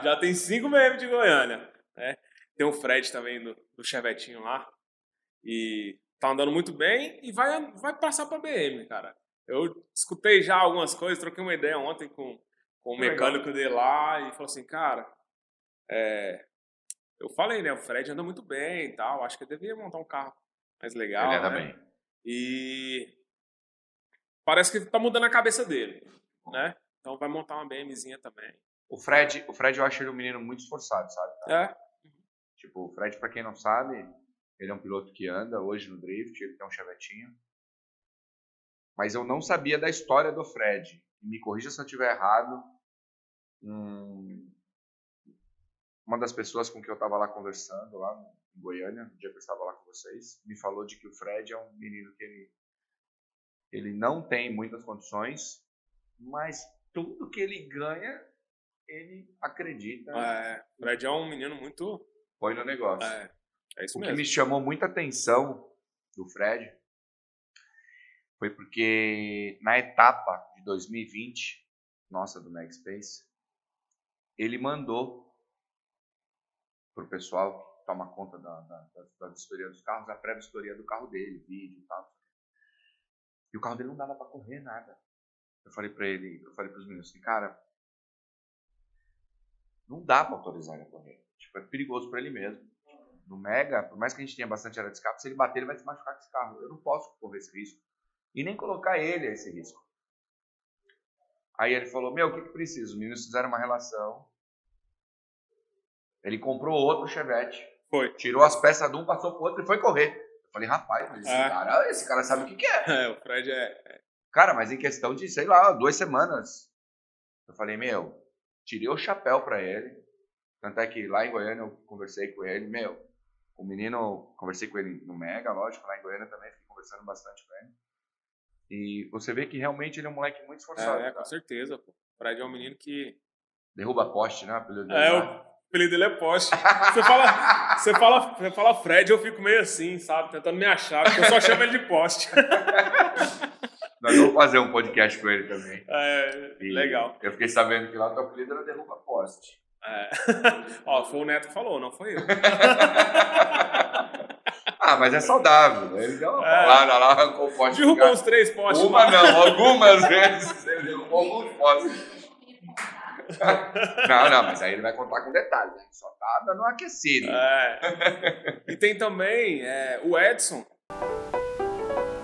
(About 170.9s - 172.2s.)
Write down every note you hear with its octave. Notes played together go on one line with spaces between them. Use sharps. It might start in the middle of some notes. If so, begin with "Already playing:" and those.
Already playing: E3 G3 D4 G4
B4
A4
B4
A2 G3 C#4 E4 G4
A4
C#5
B4